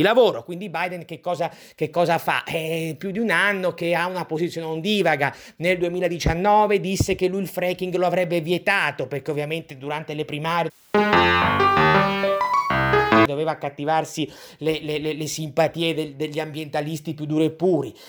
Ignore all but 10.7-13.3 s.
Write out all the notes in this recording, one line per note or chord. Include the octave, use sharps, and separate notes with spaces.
G#3
F2
G1
G4
D#2
G3
D5
B5
C#6
C2
G#4
A2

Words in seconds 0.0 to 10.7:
lavoro, quindi Biden che cosa, che cosa fa? È più di un anno che ha una posizione ondivaga. Nel 2019 disse che lui il fracking lo avrebbe vietato perché ovviamente durante le primarie